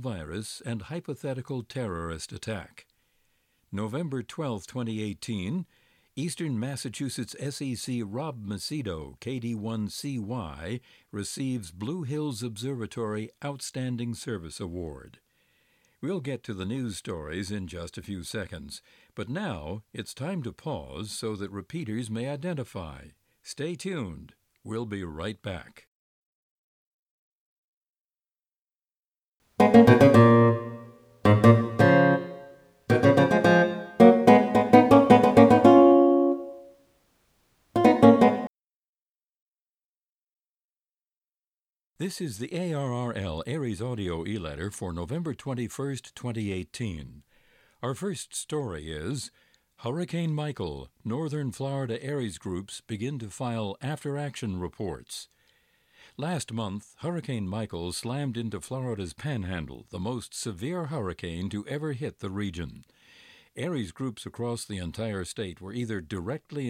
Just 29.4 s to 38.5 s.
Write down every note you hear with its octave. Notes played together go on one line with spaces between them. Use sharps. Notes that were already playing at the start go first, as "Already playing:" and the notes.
G#3 B3
A#3 C#4
B2 D#3
C#3
A#2
G#2
A#2
C#3 F3
B2 D#3
C#3 F3
C#3 F3
F3 G#3
F3 G#3
F#3 A#3
G#3 B3
G#3 B3
B3 D#4
A#3 C#4
G#3 B3
G#3 B3
A#3 C#4
B3 D#4
C#4 F4
F4
B3 D#4
A#3 C#4
G#3 B3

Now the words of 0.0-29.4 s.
virus and hypothetical terrorist attack. November 12, 2018, Eastern Massachusetts SEC Rob Macedo, KD1CY, receives Blue Hills Observatory Outstanding Service Award. We'll get to the news stories in just a few seconds, but now it's time to pause so that repeaters may identify. Stay tuned. We'll be right back.